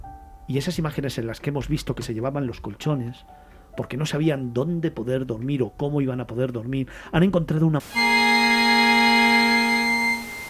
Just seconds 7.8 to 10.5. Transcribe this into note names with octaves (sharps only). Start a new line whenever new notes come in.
A#3 G#4 G#5 C7